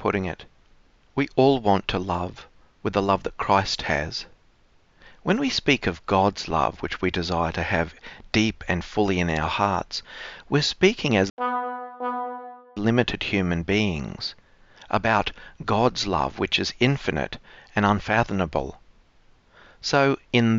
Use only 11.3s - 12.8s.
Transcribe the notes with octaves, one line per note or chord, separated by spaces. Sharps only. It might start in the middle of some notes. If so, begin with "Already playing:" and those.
B3
B3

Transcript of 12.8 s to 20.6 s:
limited human beings about God's love, which is infinite and unfathomable. So, in